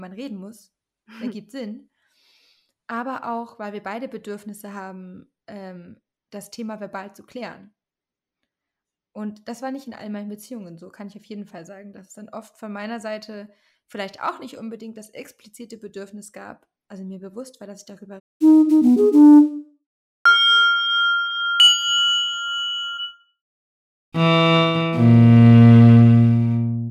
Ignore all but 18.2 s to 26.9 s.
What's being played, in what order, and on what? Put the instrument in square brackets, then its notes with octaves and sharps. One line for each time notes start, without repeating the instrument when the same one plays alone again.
[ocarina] D#4
D#4
B3
G#4
D4
[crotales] F6
F#7
[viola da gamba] E3
A#2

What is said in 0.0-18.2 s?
man reden muss. Ergibt Sinn. Aber auch, weil wir beide Bedürfnisse haben, ähm, das Thema verbal zu klären. Und das war nicht in all meinen Beziehungen so, kann ich auf jeden Fall sagen, dass es dann oft von meiner Seite vielleicht auch nicht unbedingt das explizite Bedürfnis gab, also mir bewusst war, dass ich darüber